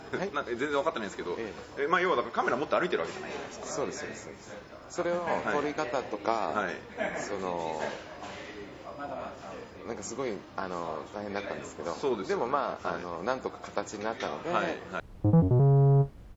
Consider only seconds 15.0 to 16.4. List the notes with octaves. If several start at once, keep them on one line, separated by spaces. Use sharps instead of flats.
G#2
E3
F#2
B2
C#3